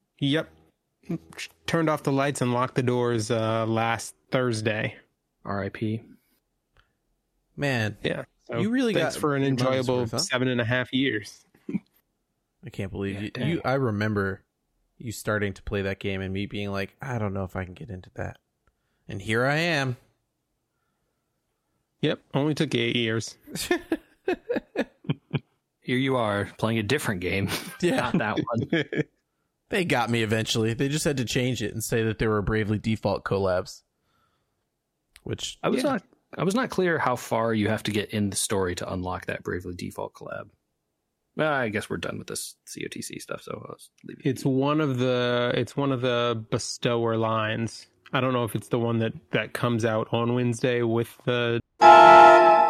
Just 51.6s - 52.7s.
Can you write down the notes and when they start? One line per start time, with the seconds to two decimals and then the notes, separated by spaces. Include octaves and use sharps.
51.82 F4 A#4 E5 G#5 A5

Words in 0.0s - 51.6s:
yep, turned off the lights and locked the doors uh, last Thursday. R.I.P. Man, Yeah. So You really thanks got for an enjoyable worth, huh? seven and a half years. I can't believe you, you. I remember you starting to play that game and me being like, I don't know if I can get into that. And here I am. Yep. Only took eight years. Here you are playing a different game. Yeah. Not that one. They got me eventually. They just had to change it and say that there were Bravely Default collabs. Which I was Yeah. not. I was not clear how far you have to get in the story to unlock that Bravely Default collab. Well, I guess we're done with this COTC stuff, so I'll just leave it. It's one of the it's one of the bestower lines. I don't know if it's the one that that comes out on Wednesday with the